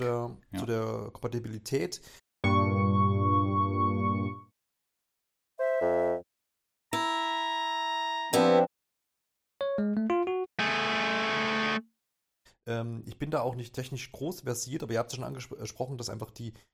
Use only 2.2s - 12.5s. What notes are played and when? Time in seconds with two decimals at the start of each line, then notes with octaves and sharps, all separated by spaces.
2.44 G2 A#2 C#6
5.59 C5 E5
5.81 F2
6.93 E4 A#5
8.33 F3 B3 C4 D4 E4 G4
9.61 C#5
9.78 G#3
9.97 A3
10.10 F4
10.27 F#4
10.59 A3 G#4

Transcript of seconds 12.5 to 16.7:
Ähm, ich bin da auch nicht technisch groß versiert, aber ihr habt ja schon angesprochen, dass einfach die,